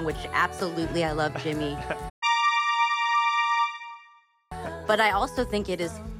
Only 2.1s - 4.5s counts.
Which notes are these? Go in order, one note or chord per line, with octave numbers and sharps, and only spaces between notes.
A#5 D6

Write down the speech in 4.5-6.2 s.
but I also think it is